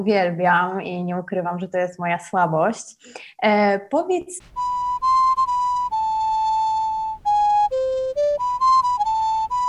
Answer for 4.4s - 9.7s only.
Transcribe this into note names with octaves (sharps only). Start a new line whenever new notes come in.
B5
C6
C6
B5
A5
G#5
C5
D5
B5
C6
B5
G#5
A5
B5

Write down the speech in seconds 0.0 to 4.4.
uwielbiam i nie ukrywam, że to jest moja słabość. E, powiedz